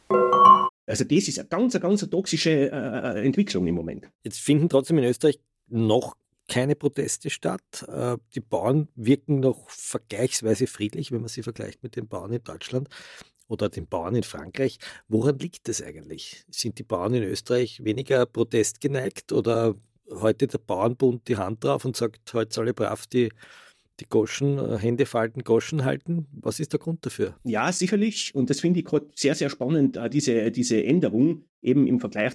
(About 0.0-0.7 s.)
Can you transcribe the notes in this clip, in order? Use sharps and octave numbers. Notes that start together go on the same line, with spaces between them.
F#4 B4
C#6
C6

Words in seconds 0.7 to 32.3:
Also das ist eine ganz, eine ganz toxische äh, äh, Entwicklung im Moment. Jetzt finden trotzdem in Österreich noch keine Proteste statt. Äh, die Bauern wirken noch vergleichsweise friedlich, wenn man sie vergleicht mit den Bauern in Deutschland oder den Bauern in Frankreich. Woran liegt das eigentlich? Sind die Bauern in Österreich weniger protestgeneigt oder heute der Bauernbund die Hand drauf und sagt, heute alle brav die die Goschen, äh, Hände falten, Goschen halten. Was ist der Grund dafür? Ja, sicherlich. Und das finde ich gerade sehr, sehr spannend, äh, diese, diese Änderung eben im Vergleich